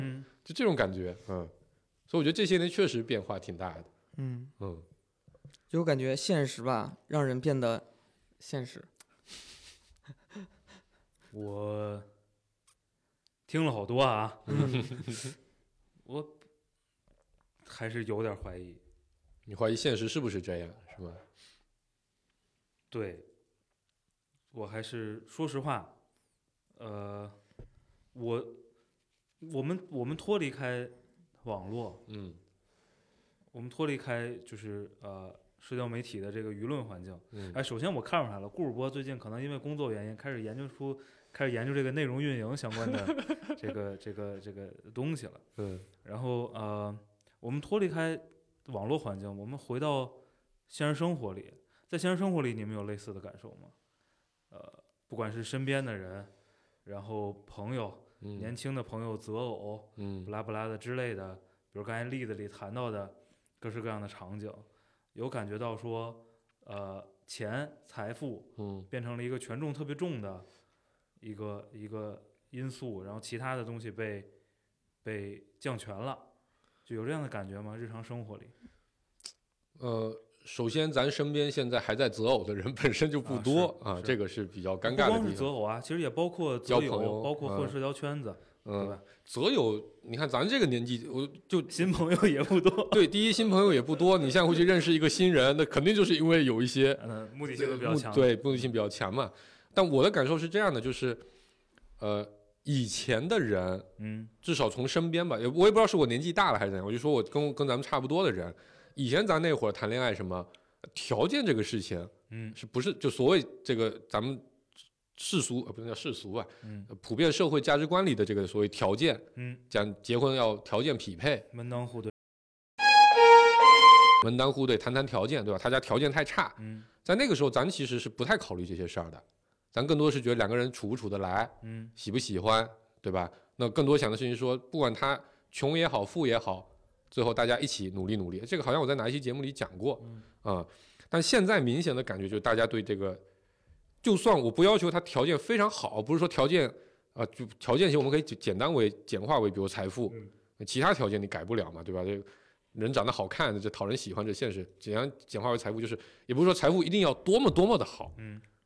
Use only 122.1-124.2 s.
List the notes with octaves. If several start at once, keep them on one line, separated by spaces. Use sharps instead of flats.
G#5
A#4
C6